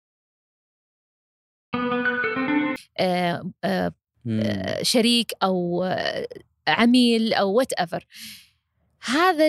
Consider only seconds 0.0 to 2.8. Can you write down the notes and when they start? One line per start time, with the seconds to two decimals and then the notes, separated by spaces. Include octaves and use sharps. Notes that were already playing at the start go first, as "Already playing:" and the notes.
1.74 B3
1.92 B3
2.05 F#6
2.24 A4
2.36 C4
2.48 D4
2.61 C4